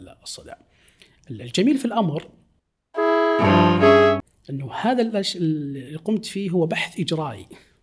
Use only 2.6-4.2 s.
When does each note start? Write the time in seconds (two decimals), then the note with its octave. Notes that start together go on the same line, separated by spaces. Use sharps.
2.98 E4 G#4
3.39 G2 F3
3.82 C#4 G#4 E5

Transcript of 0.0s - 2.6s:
الصدى الجميل في الأمر